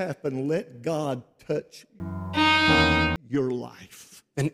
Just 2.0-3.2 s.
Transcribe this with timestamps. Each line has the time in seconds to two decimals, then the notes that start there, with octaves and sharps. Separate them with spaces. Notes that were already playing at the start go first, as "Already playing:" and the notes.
Already playing: F#2 E3
2.35 D#4
2.68 E2 D#3 A#3 C#4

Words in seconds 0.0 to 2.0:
happened, let God touch